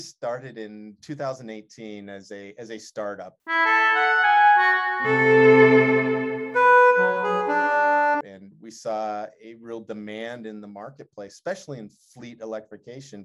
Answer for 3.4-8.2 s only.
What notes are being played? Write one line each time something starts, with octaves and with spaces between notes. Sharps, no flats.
E4
A4
F#5
G#5
F#4
C3 A4
B4
F#3
G#4
D4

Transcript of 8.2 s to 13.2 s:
and we saw a real demand in the marketplace, especially in fleet electrification,